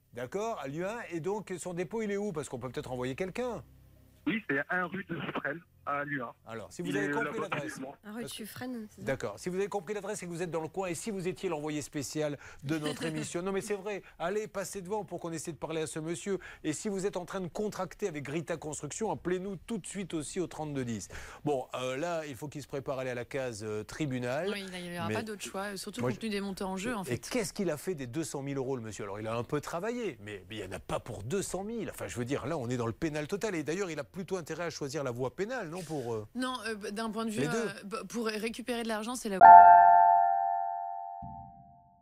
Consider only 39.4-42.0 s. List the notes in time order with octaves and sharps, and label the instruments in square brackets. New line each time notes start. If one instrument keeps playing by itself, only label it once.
[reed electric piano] F5 G5 A5